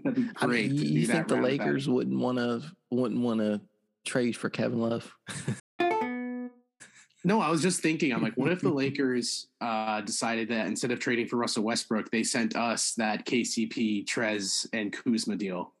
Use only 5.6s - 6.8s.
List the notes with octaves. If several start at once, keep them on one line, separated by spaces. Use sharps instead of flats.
F4
A4
B3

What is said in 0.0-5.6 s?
That'd be great. I mean, you, you think the Lakers wouldn't want to wouldn't want to trade for Kevin Love?